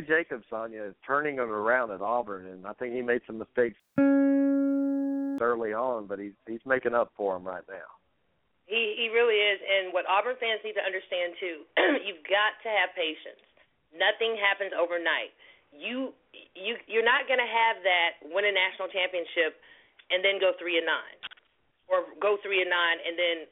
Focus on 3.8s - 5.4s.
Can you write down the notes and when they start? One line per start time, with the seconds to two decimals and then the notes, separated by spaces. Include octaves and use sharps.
3.98 C#4